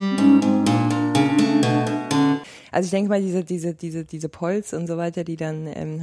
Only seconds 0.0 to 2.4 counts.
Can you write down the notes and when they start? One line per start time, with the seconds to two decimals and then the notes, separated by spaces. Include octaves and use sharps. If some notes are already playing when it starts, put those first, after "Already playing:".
Already playing: G3
0.11 C4
0.18 G#2 C#4
0.42 G#2 C4
0.66 A#2 D4
0.90 A#2
1.15 C#3
1.38 A3
1.63 B2
1.87 B2
2.11 D3 C#4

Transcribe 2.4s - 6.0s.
Also ich denke mal, diese diese diese diese Polls und so weiter, die dann ähm,